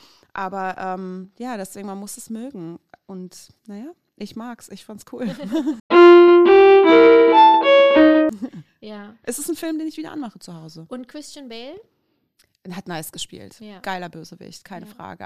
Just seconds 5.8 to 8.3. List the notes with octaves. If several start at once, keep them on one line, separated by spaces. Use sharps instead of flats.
F4
G4
E4 A#4
A5
C#5
D#4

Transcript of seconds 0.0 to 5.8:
Aber ähm, ja, deswegen, man muss es mögen. Und naja, ich mag's, ich fand's cool.